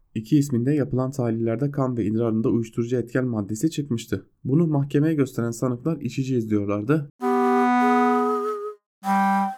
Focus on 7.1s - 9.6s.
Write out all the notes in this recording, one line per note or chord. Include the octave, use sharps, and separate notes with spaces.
B3 G4
G#4
G3 G5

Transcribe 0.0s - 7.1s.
İki isminde yapılan tahlillerde kan ve idrarında uyuşturucu etken maddesi çıkmıştı. Bunu mahkemeye gösteren sanıklar içici izliyorlardı.